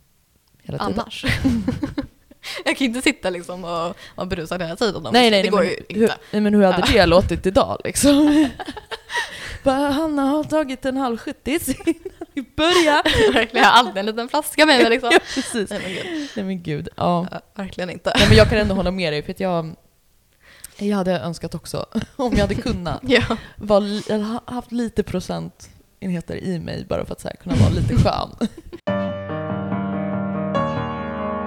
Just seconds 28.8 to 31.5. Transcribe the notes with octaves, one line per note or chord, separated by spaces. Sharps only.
G2 D5
G2
D#3
G2
G2
D#3
G2
D#3
D#2 C#5
D#2
G#3
G#3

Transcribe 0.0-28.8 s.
Hela tiden. annars. jag kan inte sitta liksom och vara berusad hela tiden. Nej, nej, det nej, går men, ju hur, inte. nej, men hur hade Ja. det låtit idag liksom? Bara, Hanna har tagit en halv 70 i början. Verkligen, jag har alltid en liten flaska med mig liksom. ja, precis. Nej men gud. Nej men gud. Ja. Ja, verkligen inte. Nej, men jag kan ändå hålla med dig för att jag, jag hade önskat också, om jag hade kunnat, Ja. var, haft lite procentenheter i mig bara för att så här, kunna vara lite skön.